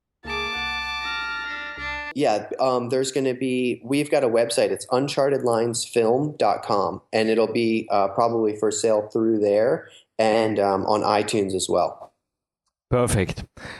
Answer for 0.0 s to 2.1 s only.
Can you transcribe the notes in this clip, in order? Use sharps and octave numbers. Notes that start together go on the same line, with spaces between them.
C#2 A#3 G#4 A5 D6
C2 F#5
F6 A#6
D4
C2 D4